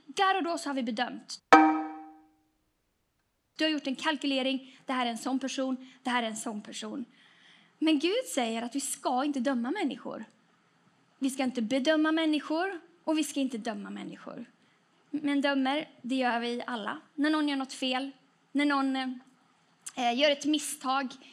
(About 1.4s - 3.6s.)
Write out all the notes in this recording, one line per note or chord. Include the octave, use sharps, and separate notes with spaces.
D#4 G5